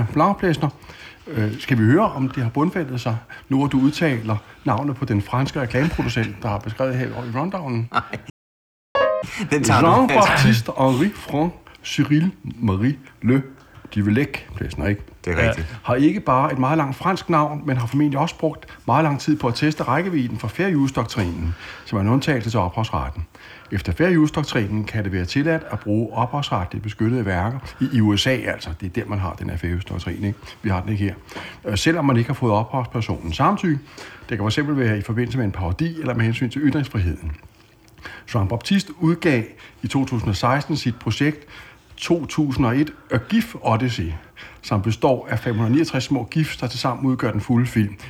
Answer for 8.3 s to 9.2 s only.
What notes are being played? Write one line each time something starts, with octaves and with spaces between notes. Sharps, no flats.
C#5
C5 D#5